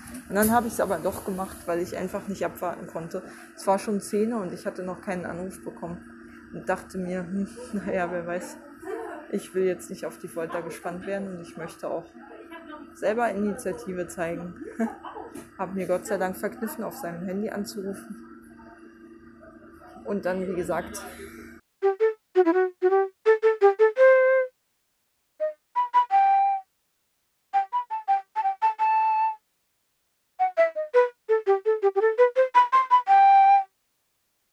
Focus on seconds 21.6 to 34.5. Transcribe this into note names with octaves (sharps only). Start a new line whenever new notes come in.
G4
A4
F#4
E4
F#4
F#4
G4
A4
A4
G4
A4
C5
D#5
B5
B5
G5
G5
B5
A5
G5
A5
G5
A5
A5
F#5
E5
D#5
B4
A4
G4
A4
G4
G4
A4
B4
C5
B5
C6
B5
G5